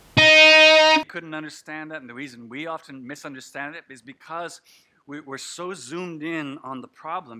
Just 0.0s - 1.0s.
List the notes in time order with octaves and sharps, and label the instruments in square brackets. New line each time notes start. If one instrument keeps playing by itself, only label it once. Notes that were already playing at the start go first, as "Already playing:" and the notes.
[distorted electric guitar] D#4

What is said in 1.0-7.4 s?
couldn't understand that, and the reason we often misunderstand it, is because we're so zoomed in on the problem,